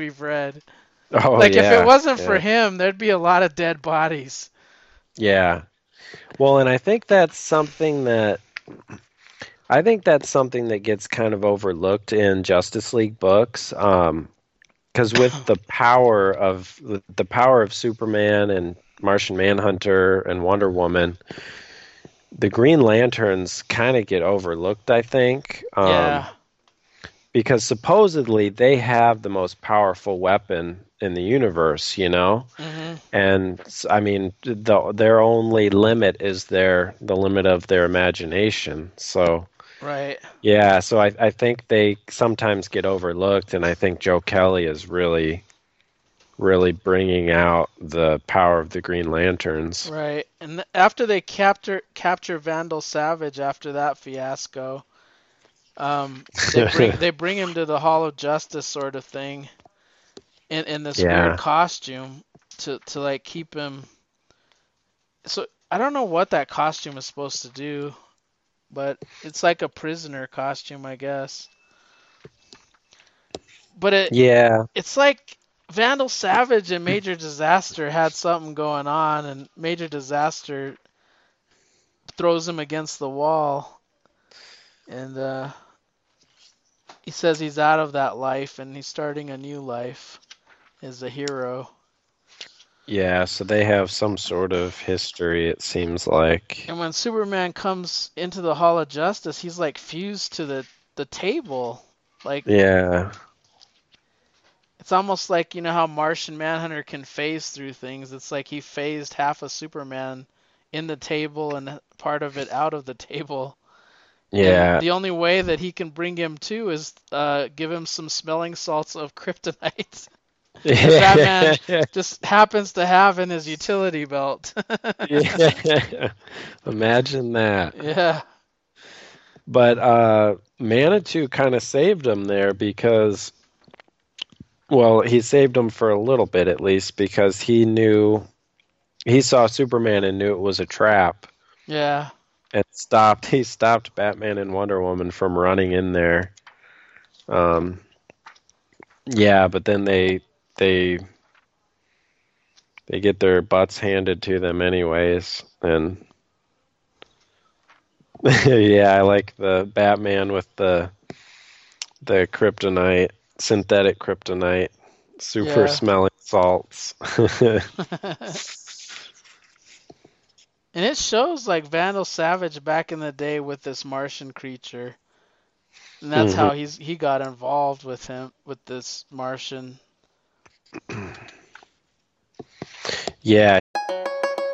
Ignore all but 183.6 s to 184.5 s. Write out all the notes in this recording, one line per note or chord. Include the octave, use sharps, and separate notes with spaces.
G#5
F#3
C#5
C#5
C#5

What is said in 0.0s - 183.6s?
we've read. Oh like if it wasn't for him, there'd be a lot of dead bodies. Yeah. Well, and I think that's something that I think that's something that gets kind of overlooked in Justice League books. Um, because with the power of the power of Superman and Martian Manhunter and Wonder Woman, the Green Lanterns kind of get overlooked. I think. Um, yeah. Because supposedly they have the most powerful weapon in the universe. You know hmm and I mean, the, their only limit is their the limit of their imagination. So Right. yeah, so I, I think they sometimes get overlooked, and I think Joe Kelly is really, really bringing out the power of the Green Lanterns. Right. And after they capture capture Vandal Savage after that fiasco, um, they bring they bring him to the Hall of Justice sort of thing, in in this Yeah. weird costume to to like keep him. So I don't know what that costume is supposed to do, but it's like a prisoner costume, I guess. But it Yeah, it's like Vandal Savage and Major Disaster had something going on, and Major Disaster throws him against the wall, and uh, he says he's out of that life and he's starting a new life as a hero. Yeah. So they have some sort of history. It seems like. And when Superman comes into the Hall of Justice, he's like fused to the the table, like Yeah, It's almost like you know how Martian Manhunter can phase through things. It's like he phased half of Superman in the table and part of it out of the table. And yeah, the only way that he can bring him to is uh, give him some smelling salts of kryptonite. Batman Just happens to have in his utility belt. yeah. Imagine that. yeah. But uh, Manitou kind of saved him there because, well, he saved him for a little bit at least because he knew, he saw Superman and knew it was a trap Yeah. and stopped. He stopped Batman and Wonder Woman from running in there. Um, yeah, but then they they they get their butts handed to them anyways, and yeah, I like the Batman with the the kryptonite, synthetic kryptonite, super Yeah. smelling salts. And it shows like Vandal Savage back in the day with this Martian creature. And that's how mm-hmm. he's he got involved with him with this Martian. yeah,